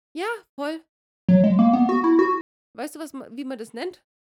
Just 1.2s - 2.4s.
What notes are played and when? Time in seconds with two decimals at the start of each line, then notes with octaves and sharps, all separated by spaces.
1.29 F#3
1.44 G#3
1.59 A#3
1.73 B3
1.89 F#4
2.04 E4
2.19 F#4